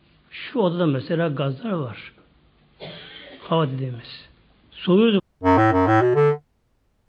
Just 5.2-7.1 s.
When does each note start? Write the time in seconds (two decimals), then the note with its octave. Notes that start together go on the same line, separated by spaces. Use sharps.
5.43 F#2
5.58 A2
5.72 F#2
5.87 A2
6.01 B2
6.15 D3